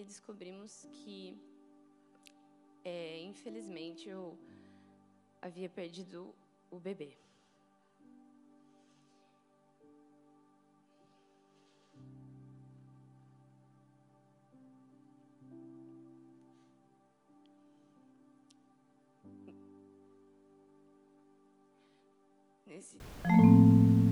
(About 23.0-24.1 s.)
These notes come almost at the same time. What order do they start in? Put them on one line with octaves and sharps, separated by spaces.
F3 A3 A#3 A2 C4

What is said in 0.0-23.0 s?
descobrimos que é, infelizmente, eu havia perdido o bebê. Nesse